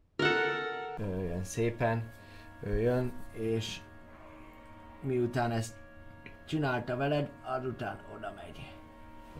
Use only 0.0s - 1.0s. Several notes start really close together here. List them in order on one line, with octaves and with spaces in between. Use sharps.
A#4 F#5 A4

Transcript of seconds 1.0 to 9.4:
ő jön szépen, ő jön, és miután ezt csinálta veled, azután oda megy.